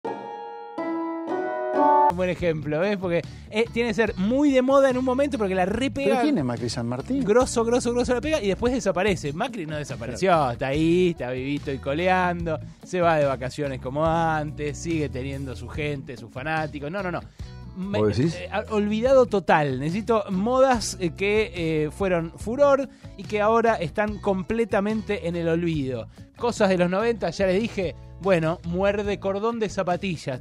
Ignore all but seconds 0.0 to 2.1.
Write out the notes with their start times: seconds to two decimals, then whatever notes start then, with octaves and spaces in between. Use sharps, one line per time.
0.05 A#4 G#5
0.78 E4
1.27 F#4 D#5 B5
1.73 D4 F#4 G#5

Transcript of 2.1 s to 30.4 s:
un buen ejemplo, ¿ves? Porque eh, tiene que ser muy de moda en un momento porque la repega. ¿Pero quién es Macri San Martín? Grosso, grosso, grosso la pega y después desaparece. Macri no desapareció, está ahí, está vivito y coleando, se va de vacaciones como antes, sigue teniendo su gente, sus fanáticos. No, no, no. Me- ¿Vos decís? eh, olvidado total. Necesito modas eh, que eh, fueron furor y que ahora están completamente en el olvido. Cosas de los 90, ya les dije. Bueno, muerde cordón de zapatillas.